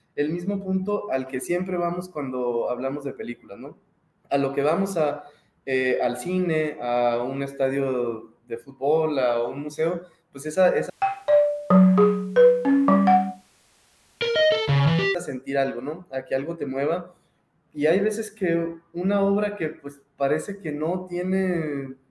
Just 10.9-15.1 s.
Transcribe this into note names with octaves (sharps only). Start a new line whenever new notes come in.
G5
D5
F#3
G#4
B4
C#4
G3
F#5
A#4
D#5
A4
C#3
E3
G4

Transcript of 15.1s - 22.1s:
a sentir algo, ¿no? A que algo te mueva y hay veces que una obra que pues parece que no tiene